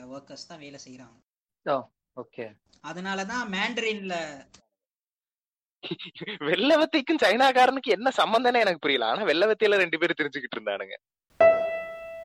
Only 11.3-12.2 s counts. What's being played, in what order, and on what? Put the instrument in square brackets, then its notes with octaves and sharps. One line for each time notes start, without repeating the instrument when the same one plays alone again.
[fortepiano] E5